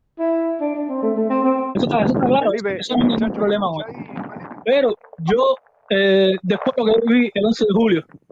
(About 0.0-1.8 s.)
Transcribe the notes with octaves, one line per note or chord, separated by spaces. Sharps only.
E4
D4
D4
C4
A3
A3
C4
C4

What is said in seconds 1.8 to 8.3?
Eso está, eso está claro, eso no es ningún problema hoy. Pero yo, eh, después de lo que viví el 11 de julio,